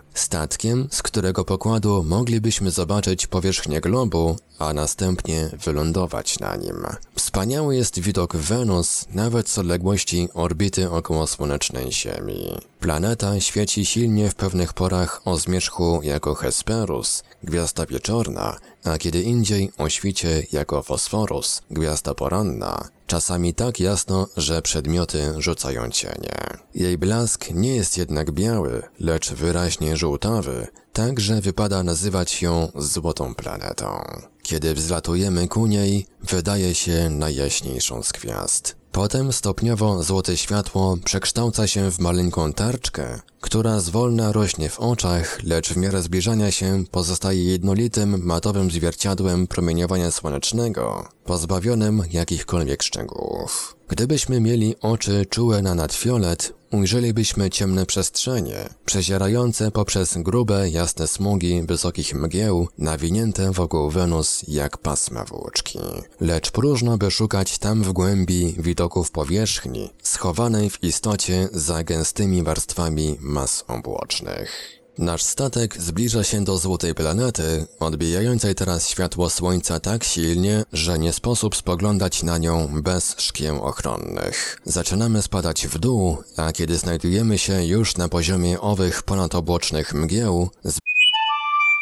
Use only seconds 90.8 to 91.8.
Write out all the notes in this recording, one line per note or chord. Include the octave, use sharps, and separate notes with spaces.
D#7
F#7
A5
D6
D7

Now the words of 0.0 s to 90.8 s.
Statkiem, z którego pokładu moglibyśmy zobaczyć powierzchnię globu, a następnie wylądować na nim. Wspaniały jest widok Wenus nawet z odległości orbity okołosłonecznej Ziemi. Planeta świeci silnie w pewnych porach o zmierzchu jako Hesperus, gwiazda wieczorna, a kiedy indziej o świcie jako Fosforus, gwiazda poranna, czasami tak jasno, że przedmioty rzucają cienie. Jej blask nie jest jednak biały, lecz wyraźnie żółtawy, tak że wypada nazywać ją złotą planetą. Kiedy wzlatujemy ku niej, wydaje się najjaśniejszą z gwiazd. Potem stopniowo złote światło przekształca się w maleńką tarczkę, która zwolna rośnie w oczach, lecz w miarę zbliżania się pozostaje jednolitym, matowym zwierciadłem promieniowania słonecznego, pozbawionym jakichkolwiek szczegółów. Gdybyśmy mieli oczy czułe na nadfiolet, ujrzelibyśmy ciemne przestrzenie, przezierające poprzez grube, jasne smugi wysokich mgieł, nawinięte wokół Wenus jak pasma włóczki. Lecz próżno by szukać tam w głębi widoków powierzchni, schowanej w istocie za gęstymi warstwami mas obłocznych. Nasz statek zbliża się do złotej planety, odbijającej teraz światło słońca tak silnie, że nie sposób spoglądać na nią bez szkieł ochronnych. Zaczynamy spadać w dół, a kiedy znajdujemy się już na poziomie owych ponadobłocznych mgieł, z